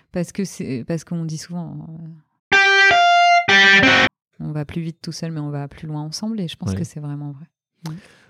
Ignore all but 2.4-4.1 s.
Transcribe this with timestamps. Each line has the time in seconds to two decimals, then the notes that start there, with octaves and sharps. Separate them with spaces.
2.53 G4
2.91 F5
3.49 G3 G4
3.83 C4 F#4